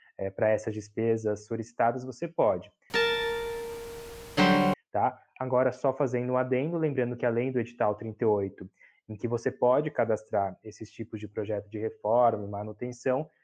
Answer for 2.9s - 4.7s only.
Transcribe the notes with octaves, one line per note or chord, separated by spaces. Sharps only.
A#4 A5
D3 F#3 G3 C5